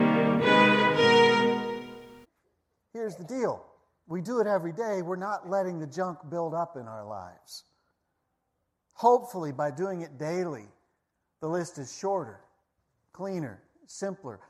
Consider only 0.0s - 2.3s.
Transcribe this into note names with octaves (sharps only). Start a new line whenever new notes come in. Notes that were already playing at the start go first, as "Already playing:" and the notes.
Already playing: C3 D#3 G3 A#3
C3 D#3 G#3 B4
B2 G#3 B3 A#4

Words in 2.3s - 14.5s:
here's the deal we do it every day, we're not letting the junk build up in our lives. Hopefully, by doing it daily, the list is shorter, cleaner, simpler.